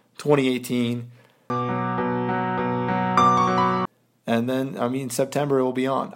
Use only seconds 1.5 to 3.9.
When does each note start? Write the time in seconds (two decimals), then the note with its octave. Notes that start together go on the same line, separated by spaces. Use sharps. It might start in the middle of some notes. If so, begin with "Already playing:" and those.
Already playing: B2 D6
1.69 F#3
1.98 B2
2.29 F#3
2.58 B2
2.88 F#3
3.17 B2 D6
3.37 C#6
3.47 F#3
3.58 B5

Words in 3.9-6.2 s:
And then, I mean, September will be on.